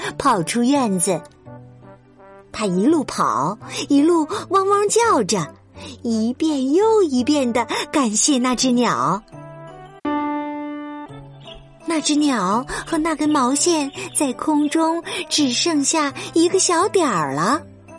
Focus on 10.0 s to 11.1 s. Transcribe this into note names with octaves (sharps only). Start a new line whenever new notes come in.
D4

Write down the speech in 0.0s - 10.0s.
跑出院子。他一路跑，一路汪汪叫着，一遍又一遍的感谢那只鸟。